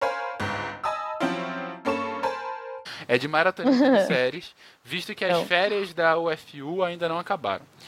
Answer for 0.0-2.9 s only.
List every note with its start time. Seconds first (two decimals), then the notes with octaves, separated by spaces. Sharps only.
0.01 A#4 C5 C#5 F5 G#5 B5
0.40 G1 C#2 G#2
0.84 D#5 G#5 A5 B5 D#6 E6
1.20 F3 F#3 C4 C#4 E4 F4
1.85 G2 A#3 C#4 A4 C#6 E7
2.23 A#4 C5 G#5 A5 B5